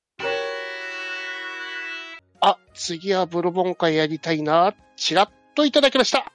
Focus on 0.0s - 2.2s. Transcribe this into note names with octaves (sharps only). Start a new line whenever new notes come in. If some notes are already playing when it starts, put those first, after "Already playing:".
E4 F#4 G4 A#4 C#5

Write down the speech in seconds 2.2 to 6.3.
あ、次はブルボン会やりたいなチラッといただきました。